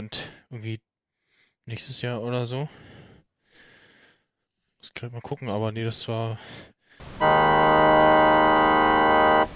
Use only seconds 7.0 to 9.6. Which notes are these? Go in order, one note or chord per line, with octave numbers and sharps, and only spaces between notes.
D#2 D#3 G#3 D#4 B5